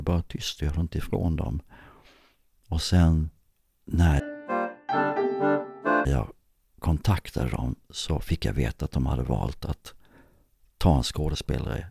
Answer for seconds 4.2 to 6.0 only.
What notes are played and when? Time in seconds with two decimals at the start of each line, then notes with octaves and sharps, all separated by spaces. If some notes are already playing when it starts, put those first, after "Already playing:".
Already playing: D4 D5
4.48 G3 A#3 F4 C5
4.89 G5
4.93 D3 G3 D4 A4 A5
5.16 G4 G5
5.39 D3 G3 D4
5.84 E3 A3 D4 F4 C5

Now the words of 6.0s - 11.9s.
jag kontaktade dem så fick jag veta att de hade valt att ta en skådespelare